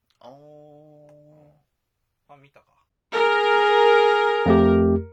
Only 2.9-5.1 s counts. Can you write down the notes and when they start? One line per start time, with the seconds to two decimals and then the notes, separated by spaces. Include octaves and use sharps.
3.15 G#4 A#4
4.46 F2 A3 G4